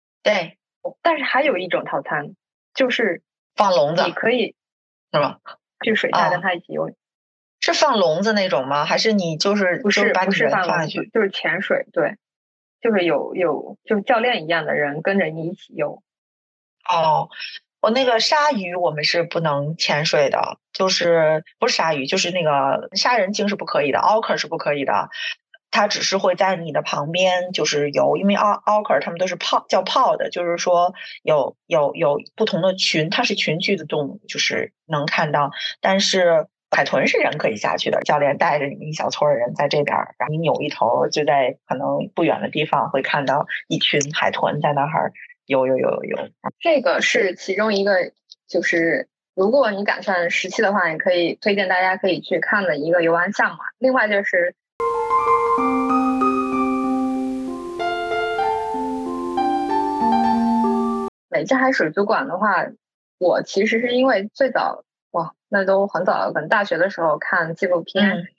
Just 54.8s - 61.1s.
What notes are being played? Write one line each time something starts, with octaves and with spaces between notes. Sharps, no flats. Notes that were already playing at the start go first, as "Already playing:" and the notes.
Already playing: A#4 C6
A5
C6
D6
A#4 C6
C6
C4 D6
C4 D#6
G4 D#6
C4 D6
C4
G4
F4
A4 F5
A4 F5
G5
A4 A5
C4
F4
D4 G5
G4 A5
A#3 A5
G5
A5
A#3
G4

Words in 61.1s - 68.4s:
美之海水族馆的话，我其实是因为最早哇，那都很早了，可能大学的时候看纪录片